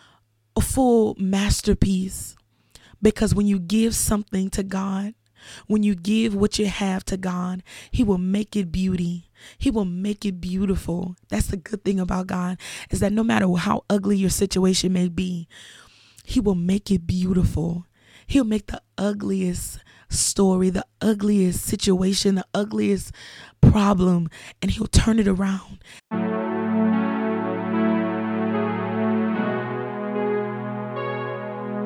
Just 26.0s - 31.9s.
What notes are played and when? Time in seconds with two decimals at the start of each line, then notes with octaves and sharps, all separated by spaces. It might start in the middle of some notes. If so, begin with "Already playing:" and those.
26.11 A2 F#3 A3
26.92 C#4
27.73 E4
28.53 G#4
29.34 B2 G#3 F#4
30.15 G#4
30.96 C#5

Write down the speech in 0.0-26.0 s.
a full masterpiece. Because when you give something to God, when you give what you have to God, He will make it beauty. He will make it beautiful. That's the good thing about God is that no matter how ugly your situation may be, he will make it beautiful. He'll make the ugliest story, the ugliest situation, the ugliest problem, and He'll turn it around